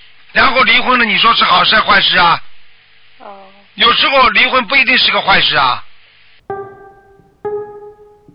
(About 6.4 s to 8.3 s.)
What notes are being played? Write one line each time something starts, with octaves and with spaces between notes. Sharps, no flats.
G4
G#4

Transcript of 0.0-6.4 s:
然后离婚了，你说是好事还是坏事啊？哦有时候离婚不一定是个坏事啊，